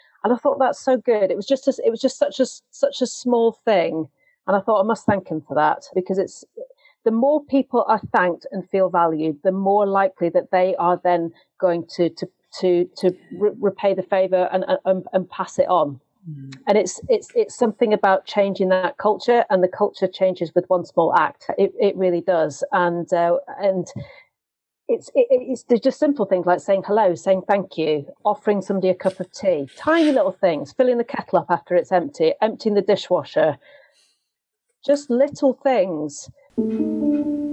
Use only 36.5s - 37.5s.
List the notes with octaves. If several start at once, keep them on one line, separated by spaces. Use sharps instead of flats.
A3
D#4
D4
D4